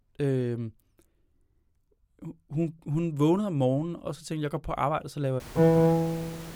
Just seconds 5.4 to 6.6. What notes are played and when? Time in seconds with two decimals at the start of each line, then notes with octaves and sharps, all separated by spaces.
5.57 E3